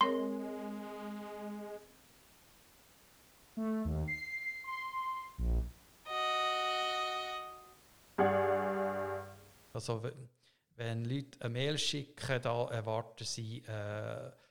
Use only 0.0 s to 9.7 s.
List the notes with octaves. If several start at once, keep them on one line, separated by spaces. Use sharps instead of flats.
G#3 C4 A#4 C#5 C6
A3
D#2
C7
C6
A#1
F#4 D#5
G2 G#4 D5 F#5 G#6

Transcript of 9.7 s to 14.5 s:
Also, wenn Leute eine Mail schicken, da erwarten sie äh,